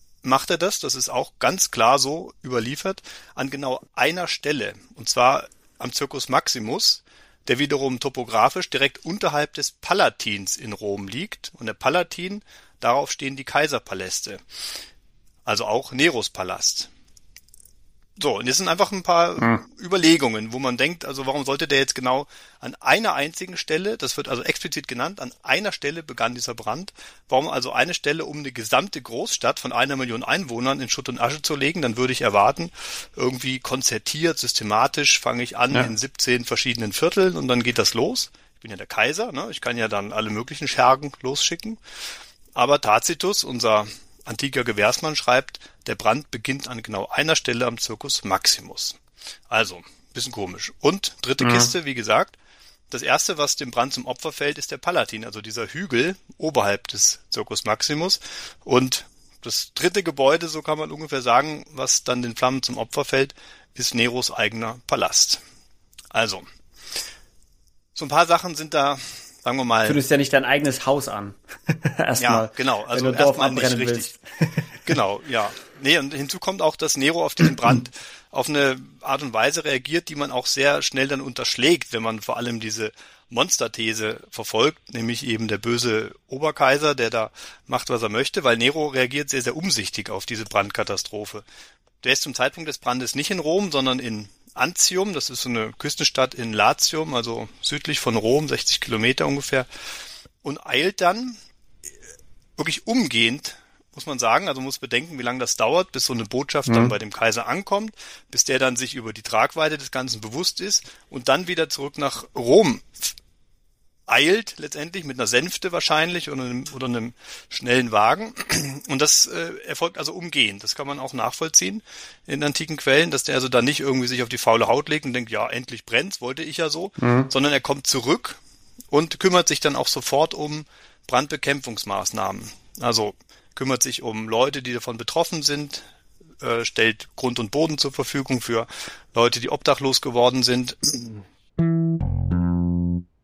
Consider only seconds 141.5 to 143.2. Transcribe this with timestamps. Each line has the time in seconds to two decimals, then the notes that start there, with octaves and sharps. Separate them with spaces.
141.59 E3
142.00 F1
142.31 F2